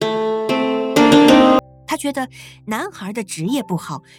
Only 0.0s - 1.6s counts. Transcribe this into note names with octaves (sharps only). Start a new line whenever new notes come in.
A3
A3 C4
A#3 D4
A#3 D4
C4 D#4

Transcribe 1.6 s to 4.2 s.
他觉得男孩的职业不好，